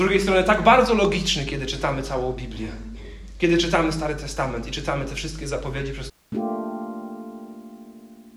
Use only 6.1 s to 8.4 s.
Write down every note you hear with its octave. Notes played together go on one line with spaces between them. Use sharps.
A3 A#3 D4 F4 G4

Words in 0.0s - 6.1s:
drugiej strony tak bardzo logiczny, kiedy czytamy całą Biblię. Kiedy czytamy Stary Testament i czytamy te wszystkie zapowiedzi, przez